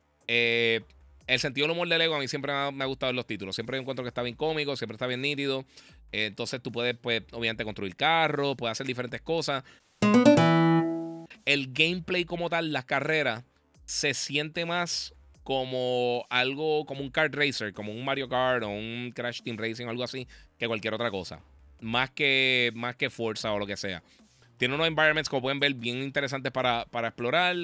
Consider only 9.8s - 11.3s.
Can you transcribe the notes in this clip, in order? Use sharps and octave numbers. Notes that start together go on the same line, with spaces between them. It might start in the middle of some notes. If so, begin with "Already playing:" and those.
G#3
B3
D4
E3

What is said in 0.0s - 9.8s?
el sentido del humor de Lego a mí siempre me ha, gustado en los títulos. Siempre encuentro que está bien cómico, siempre está bien nítido. Entonces tú puedes, pues, obviamente, construir carros, puedes hacer diferentes cosas.